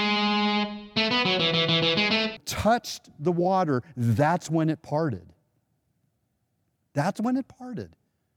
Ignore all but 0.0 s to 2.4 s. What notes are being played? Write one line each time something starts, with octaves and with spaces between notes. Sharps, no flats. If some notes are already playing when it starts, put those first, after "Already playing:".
Already playing: G#3
A3
B3
F#3
E3
E3
E3
E3
G#3
A3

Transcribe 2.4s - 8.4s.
touched the water, that's when it parted. That's when it parted.